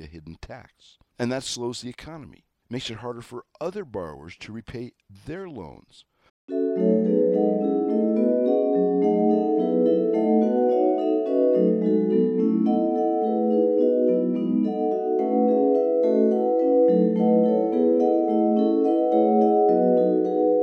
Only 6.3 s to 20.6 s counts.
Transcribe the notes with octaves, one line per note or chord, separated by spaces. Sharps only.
C#4 F#4 A4 E5
F#3 A3 D#4 A4 C#5
F#3 B3 D#4 G#4 B4
G#3 D#4 A4 D#5 F#5
C#4 E4 G#4
A3 E4 A4 D#5
B3 F#4 B4 D#5
C#4 G#4 D#5 F#5
F#3 C#4 G#4
A3 D#4 G#4 D#5 F#5
D#4 A4 E5
F#3 B3 E4 G#4 B4
E4 A4 E5
A3 D#4 A4 D#5 F#5
B3 F#4 B4 F#5
D#4 F#4 C#5 E5
D#4 A4 E5
C#4 F#4 B4 D#5
F#3 A3 D#4 A4
G#3 D#4 F#4 A4
F#3 B3 D#4 A4
A3 C#4 E4
B3 E4 A4 D#5 F#5
E4 A4 D#5 F#5
A3 E4 G#4 B4
D#4 G#4 B4
B3 D#4 F#4 B4 D#5
F#3 B3 E4
G#3 B3 D#4
D#4 A4 D#5 F#5
D#4 F#4 A4 E5
A3 C#4 E4 B4 F#5
C#4 G#4 B4 E5
E4 B4 E5
A3 C#4 F#4 A4 D#5
E4 B4 F#5
C#4 E4 B4
F#3 A3 D#4 A4
A3 E4 B4 D#5 F#5
E4 A4 C#5
B3 E4 G#4 B4
E4 A4 D#5 F#5
A3 E4 G#4 D#5
C#4 E4 A4
E4 B4 D#5 F#5
A3 E4 G#4 C#5 F#5
E4 G#4 D#5 F#5
F#3 B3 F#4 B4 D#5
D#4 F#4 A4
D#4 G#4 B4 F#5